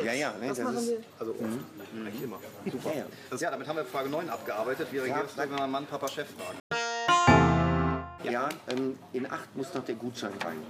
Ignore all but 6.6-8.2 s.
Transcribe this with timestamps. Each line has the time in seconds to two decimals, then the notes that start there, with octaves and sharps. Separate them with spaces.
6.71 A#3
7.08 F4 C6
7.27 E2 C3 A3 G#5 A5 A6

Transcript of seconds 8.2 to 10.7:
Ja, ja ähm, in 8 muss noch der Gutschein rein.